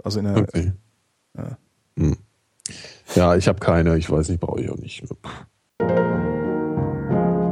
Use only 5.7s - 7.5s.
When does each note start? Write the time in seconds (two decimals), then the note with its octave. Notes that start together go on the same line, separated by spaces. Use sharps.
5.80 A#2 F3 G#3 A#4
5.89 C5
5.97 A#4
6.13 D#2
6.44 D#3 F#3
6.77 C#2
7.09 C#3 F3 G#3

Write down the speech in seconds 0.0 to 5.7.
Also in der, Okay. Ja. Hm. Ja, ich habe keine, ich weiß nicht, brauche ich auch nicht.